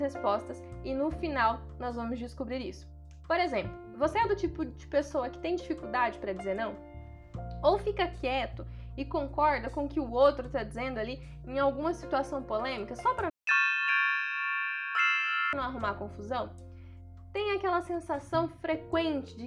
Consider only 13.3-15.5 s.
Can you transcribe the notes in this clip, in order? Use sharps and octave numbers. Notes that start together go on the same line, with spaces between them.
C#6 F6 G6 A6 D#7 E7
G6 G#6 D7 D#7 F7
E6 F6 A6 C7 E7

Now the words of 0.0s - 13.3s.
respostas e no final nós vamos descobrir isso. Por exemplo, você é do tipo de pessoa que tem dificuldade para dizer não? Ou fica quieto e concorda com o que o outro está dizendo ali em alguma situação polêmica só para